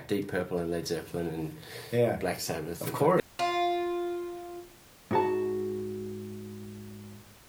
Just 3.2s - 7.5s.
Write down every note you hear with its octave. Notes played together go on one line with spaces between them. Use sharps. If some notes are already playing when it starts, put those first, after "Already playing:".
F4
G#2 F#4 A5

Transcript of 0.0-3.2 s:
Deep Purple and Led Zeppelin and yeah, Black Sabbath. Of Like, course.